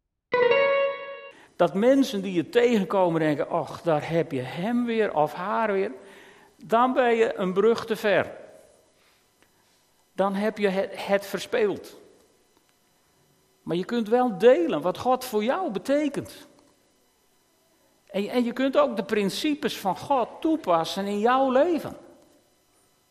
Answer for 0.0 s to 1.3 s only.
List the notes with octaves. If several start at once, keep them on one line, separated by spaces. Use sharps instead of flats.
B4
A#4
C#5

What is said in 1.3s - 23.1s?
dat mensen die je tegenkomen denken, ach, daar heb je hem weer of haar weer. Dan ben je een brug te ver. Dan heb je het, het verspeeld. Maar je kunt wel delen wat God voor jou betekent. En, en je kunt ook de principes van God toepassen in jouw leven.